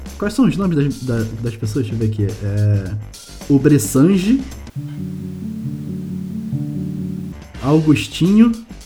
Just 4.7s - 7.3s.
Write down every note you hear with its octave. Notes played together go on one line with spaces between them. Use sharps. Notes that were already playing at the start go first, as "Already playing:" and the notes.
D3
F#2
F#2
A3
D3
F#2
F#2
A3
D3
F#2
F#2